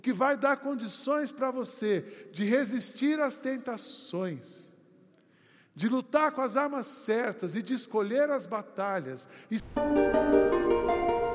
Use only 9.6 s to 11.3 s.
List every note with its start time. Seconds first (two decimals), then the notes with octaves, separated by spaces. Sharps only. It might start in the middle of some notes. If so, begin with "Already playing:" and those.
9.76 D4 D5
9.95 G4 A#4
10.14 D4 D#5
10.32 G4 A#4
10.52 F4
10.70 A#4
10.88 F4 F5
11.08 A#4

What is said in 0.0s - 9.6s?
que vai dar condições para você de resistir às tentações, de lutar com as armas certas e de escolher as batalhas e